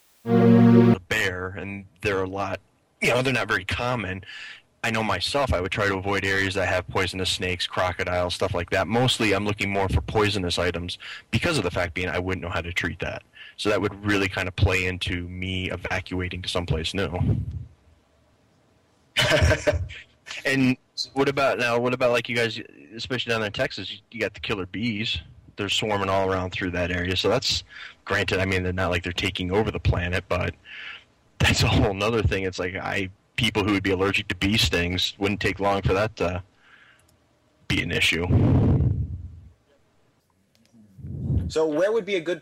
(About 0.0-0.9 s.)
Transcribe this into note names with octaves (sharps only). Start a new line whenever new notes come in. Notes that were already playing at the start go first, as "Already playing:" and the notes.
A#2 F#3 A#3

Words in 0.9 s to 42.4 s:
a bear, and they're a lot, you know, they're not very common. I know myself, I would try to avoid areas that have poisonous snakes, crocodiles, stuff like that. Mostly, I'm looking more for poisonous items because of the fact being I wouldn't know how to treat that. So that would really kind of play into me evacuating to someplace new. And what about now? What about like you guys, especially down in Texas? You got the killer bees. They're swarming all around through that area. So that's granted. I mean, they're not like they're taking over the planet, but that's a whole other thing. It's like I people who would be allergic to bee stings wouldn't take long for that to be an issue. So, where would be a good